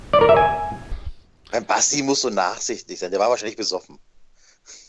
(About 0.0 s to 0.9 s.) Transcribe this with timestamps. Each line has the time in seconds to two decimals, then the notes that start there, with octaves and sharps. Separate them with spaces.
0.13 D5
0.21 A#4
0.29 E5
0.37 G#5